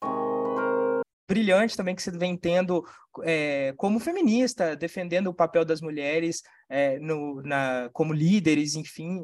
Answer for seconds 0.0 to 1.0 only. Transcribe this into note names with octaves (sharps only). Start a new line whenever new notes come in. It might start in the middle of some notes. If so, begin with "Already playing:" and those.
C3 D#3 G#3 C#5 D#5
B4
A#4 C5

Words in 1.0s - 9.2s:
brilhante também que você vem tendo é, como feminista, defendendo o papel das mulheres é, no, na, como líderes, enfim.